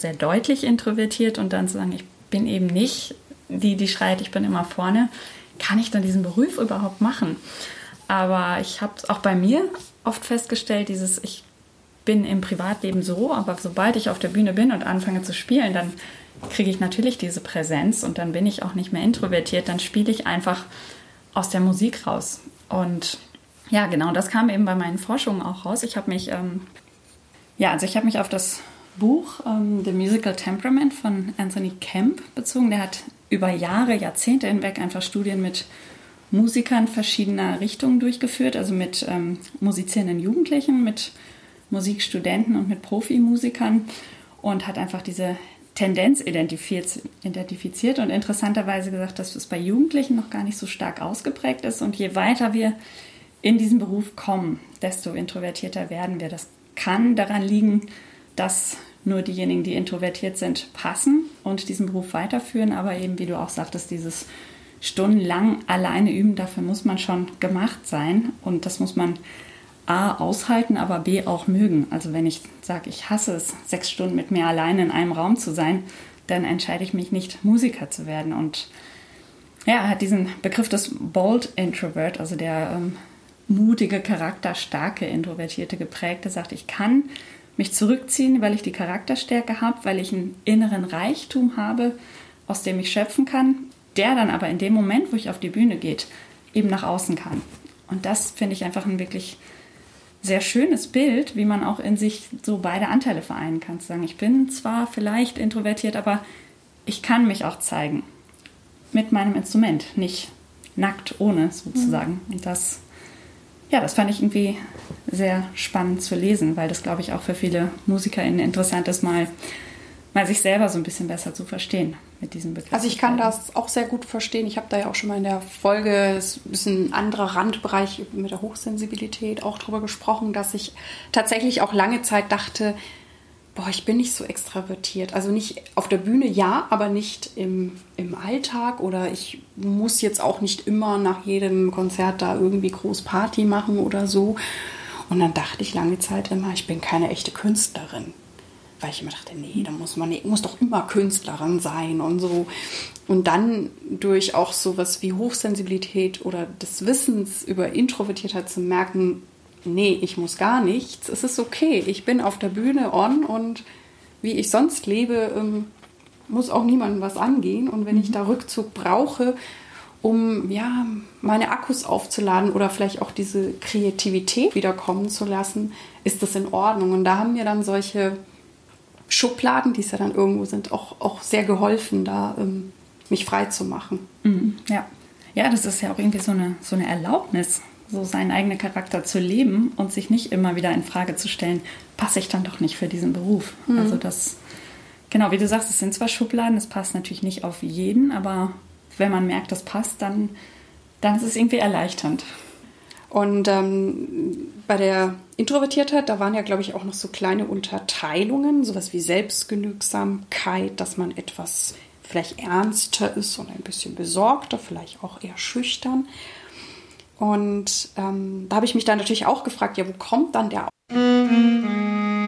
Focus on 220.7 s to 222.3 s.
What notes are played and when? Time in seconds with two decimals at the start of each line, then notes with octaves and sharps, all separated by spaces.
220.91 B3
221.29 A#3
221.67 G#3